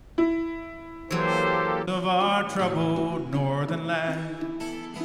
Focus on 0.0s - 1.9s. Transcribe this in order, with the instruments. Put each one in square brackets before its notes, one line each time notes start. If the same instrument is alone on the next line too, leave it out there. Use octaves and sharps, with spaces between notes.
[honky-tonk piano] E4
[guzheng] E3 F#3 [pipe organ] A#3 G4 A4 [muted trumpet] C5